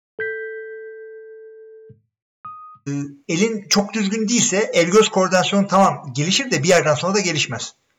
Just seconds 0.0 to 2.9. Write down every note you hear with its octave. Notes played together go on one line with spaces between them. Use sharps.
A4 G6 B6
D#6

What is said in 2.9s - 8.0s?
elin çok düzgün değilse el göz koordinasyonu tamam gelişir de bir yerden sonra da gelişmez.